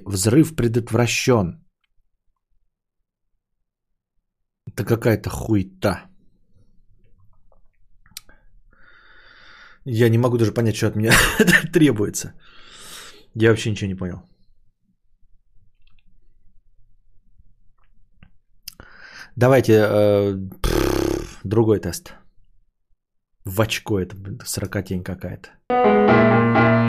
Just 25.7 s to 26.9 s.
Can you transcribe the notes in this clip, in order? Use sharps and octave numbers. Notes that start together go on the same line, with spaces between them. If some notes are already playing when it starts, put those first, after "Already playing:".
Already playing: B3
G#3
A#2 E4
A#2
A#2 E4